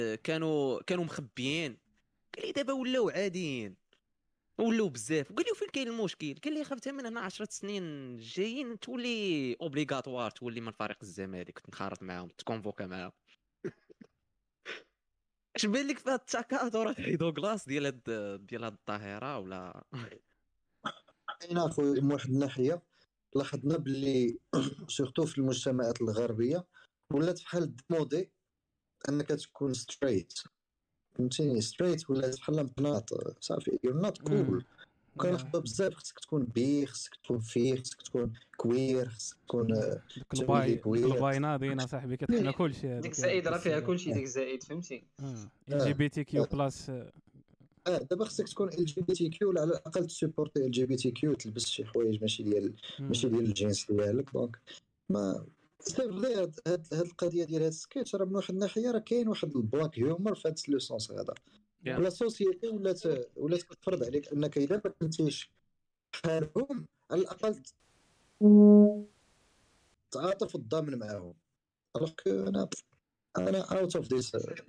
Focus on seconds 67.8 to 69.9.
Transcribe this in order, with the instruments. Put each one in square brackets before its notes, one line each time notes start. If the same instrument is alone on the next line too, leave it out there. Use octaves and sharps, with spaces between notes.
[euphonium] G#3